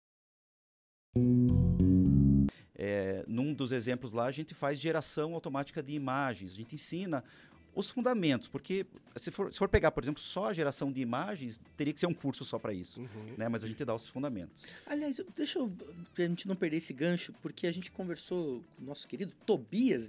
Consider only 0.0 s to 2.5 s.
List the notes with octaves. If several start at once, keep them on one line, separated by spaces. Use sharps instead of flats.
B2
F1
F#2
C#2